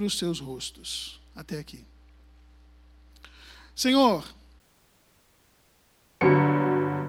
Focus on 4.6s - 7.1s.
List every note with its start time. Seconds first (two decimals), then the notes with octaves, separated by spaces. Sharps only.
6.21 G1 G2 D3 F#3 C#7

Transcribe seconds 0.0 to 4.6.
os seus rostos. Até aqui. Senhor,